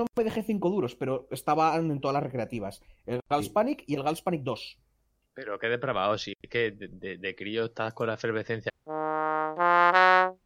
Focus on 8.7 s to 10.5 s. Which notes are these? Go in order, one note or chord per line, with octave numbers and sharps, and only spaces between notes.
D#3
F3
F#3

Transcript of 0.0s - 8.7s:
no me dejé cinco duros, pero estaban en todas las recreativas. El Gals Panic y el Gals Panic 2. Pero qué depravado, sí. Es que de, de- de crío estás con la efervescencia